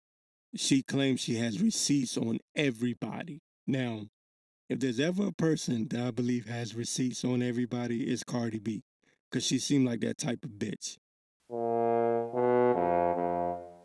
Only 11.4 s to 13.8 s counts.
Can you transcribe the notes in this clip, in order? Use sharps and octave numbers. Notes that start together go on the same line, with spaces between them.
A#2
B2
F2
F2